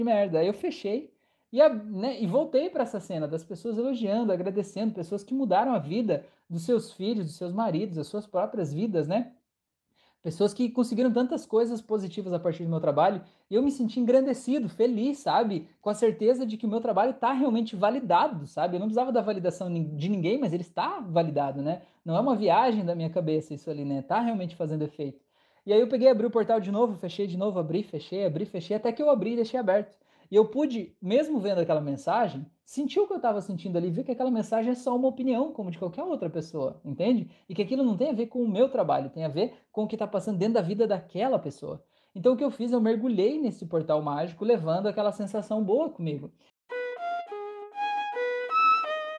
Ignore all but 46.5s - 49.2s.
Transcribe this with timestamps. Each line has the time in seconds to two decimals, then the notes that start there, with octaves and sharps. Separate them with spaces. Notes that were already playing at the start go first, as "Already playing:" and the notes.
46.70 B4
46.99 F5
47.29 G#4
47.74 G#5
48.14 B4
48.52 E6
48.87 D#5